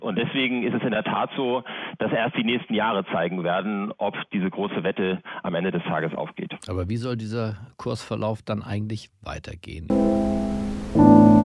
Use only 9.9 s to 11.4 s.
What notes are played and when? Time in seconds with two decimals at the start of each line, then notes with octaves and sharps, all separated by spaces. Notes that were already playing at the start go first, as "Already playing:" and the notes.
Already playing: G#3 C4 E4 B4 E5
10.95 A2 E3 B3 D4